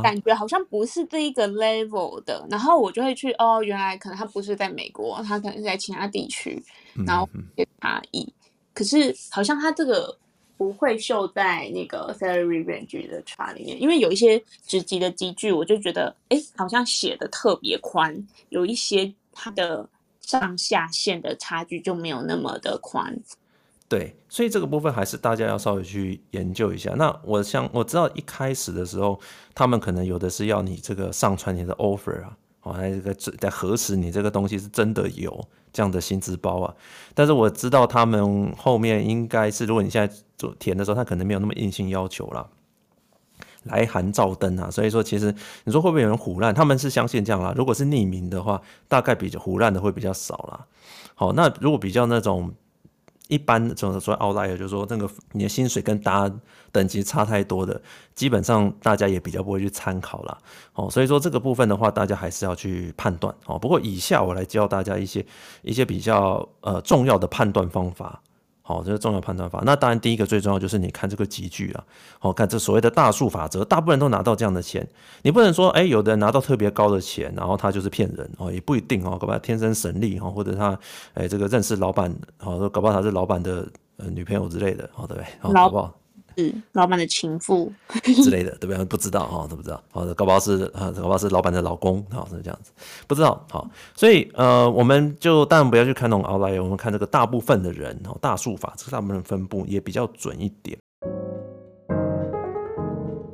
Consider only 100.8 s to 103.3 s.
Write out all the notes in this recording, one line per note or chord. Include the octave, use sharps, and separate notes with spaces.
G#2 F#3 C4 C#5
F#1 F#2 D#3 C5
G#4
F#4
G#4
A4
F#1 E2 D#3 G#3 G#4
A4
A4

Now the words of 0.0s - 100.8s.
感觉好像不是这一个 level 的，然后我就会去，哦，原来可能他不是在美国，他可能是在其他地区，然后有差异。可是好像他这个。不会秀在那个 salary range 的 chart 里面，因为有一些职级的级距，我就觉得，哎，好像写的特别宽，有一些它的上下限的差距就没有那么的宽。对，所以这个部分还是大家要稍微去研究一下。那我想我知道一开始的时候，他们可能有的是要你这个上传你的 offer 啊。我还这个在核实你这个东西是真的有这样的薪资包啊，但是我知道他们后面应该是，如果你现在做填的时候，他可能没有那么硬性要求啦，来函照登啊，所以说其实你说会不会有人胡烂？他们是相信这样啦，如果是匿名的话，大概比较胡烂的会比较少啦。好，那如果比较那种。一般这种说 outlier 就是说，那个你的薪水跟大家 等级差太多的，基本上大家也比较不会去参考啦。哦，所以说这个部分的话，大家还是要去判断哦。不过以下我来教大家一些一些比较呃重要的判断方法好，这是重要判断法。那当然，第一个最重要就是你看这个集聚啊。好，看这所谓的大数法则，大部分人都拿到这样的钱。你不能说，哎，有的人拿到特别高的钱，然后他就是骗人哦，也不一定哦，搞不好天生神力哦，或者他哎这个认识老板，好，搞不好他是老板的女朋友之类的，哦对不对？好，不好。是老板的情妇之类的，对不对？不知道哈，都不知道。好的，搞不好是啊，搞不好是老板的老公，好是这样子，不知道。好，所以呃，我们就当然不要去看那种 outlier，我们看这个大部分的人哦，大数法，这个大部分分布也比较准一点。